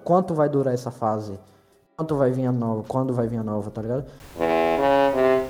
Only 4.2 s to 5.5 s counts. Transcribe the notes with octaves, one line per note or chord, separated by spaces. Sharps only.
E2
C#3
C3